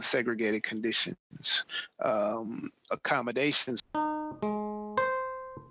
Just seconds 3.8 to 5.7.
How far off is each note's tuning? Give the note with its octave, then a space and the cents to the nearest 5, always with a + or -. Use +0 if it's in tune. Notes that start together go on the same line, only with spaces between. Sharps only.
D#4 -30
G#3 +20
C5 -10